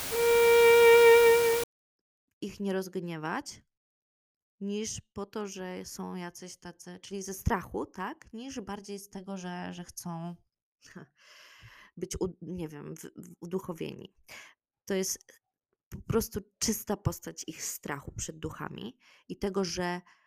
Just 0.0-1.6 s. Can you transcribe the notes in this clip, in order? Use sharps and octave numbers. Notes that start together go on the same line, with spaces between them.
A#4